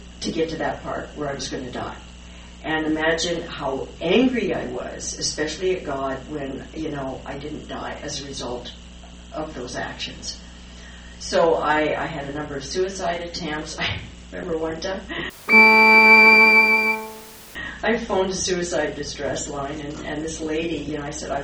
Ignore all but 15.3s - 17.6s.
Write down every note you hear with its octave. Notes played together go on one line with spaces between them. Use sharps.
A3 D7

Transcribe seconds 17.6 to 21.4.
I phoned a suicide distress line, and, and this lady, you know, I said, I